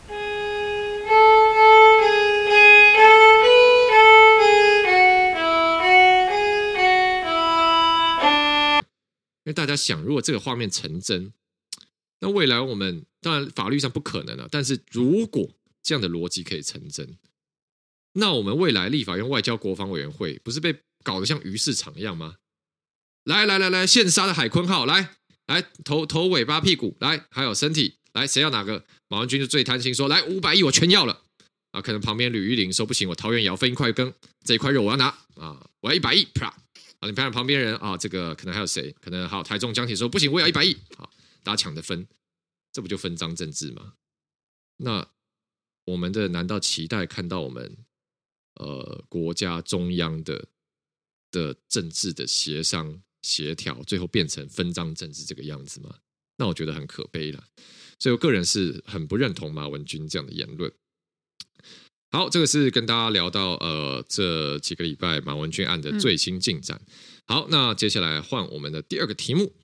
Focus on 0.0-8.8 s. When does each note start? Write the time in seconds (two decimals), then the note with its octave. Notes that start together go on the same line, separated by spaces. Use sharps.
0.11 G#4
1.05 A4
1.53 A4
2.01 G#4
2.48 G#4
2.96 A4
3.43 B4
3.91 A4
4.39 G#4
4.86 F#4
5.35 E4
5.81 F#4
6.30 G#4
6.77 F#4
7.25 E4
8.20 D4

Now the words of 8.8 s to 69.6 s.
因为大家想，如果这个画面成真，那未来我们当然法律上不可能了。但是如果这样的逻辑可以成真，那我们未来立法院外交国防委员会不是被搞得像鱼市场一样吗？来来来来，现杀的海鲲号来！来头头尾巴屁股来，还有身体来，谁要哪个？马文君就最贪心，说来五百亿我全要了啊！可能旁边吕玉玲说不行，我桃园也要分一块羹，这一块肉我要拿啊！我要一百亿，啪啊！你看看旁边人啊，这个可能还有谁？可能还有台中江铁说不行，我也要一百亿，好，大家抢着分，这不就分赃政治吗？那我们的难道期待看到我们呃国家中央的的政治的协商？协调最后变成分赃政治这个样子吗？那我觉得很可悲了。所以我个人是很不认同马文君这样的言论。好，这个是跟大家聊到呃这几个礼拜马文君案的最新进展。嗯好，那接下来换我们的第二个题目。